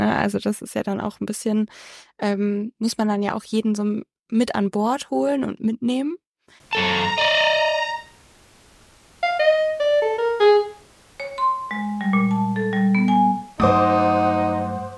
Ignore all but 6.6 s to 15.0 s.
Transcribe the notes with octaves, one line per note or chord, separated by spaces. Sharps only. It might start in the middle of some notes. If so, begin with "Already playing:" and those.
F#2 A4 A5 A#5
D5 D#5
F5
D#5
D5
A4
A#4
G#4
C#5
C6
G#3
G3
A#2
A5
A4
G3
B3
G#5
G2 F#3 A3 D#4 C5 F#5 D6 D#6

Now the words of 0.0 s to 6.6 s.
Ne? Also das ist ja dann auch ein bisschen, ähm, muss man dann ja auch jeden so mit an Bord holen und mitnehmen.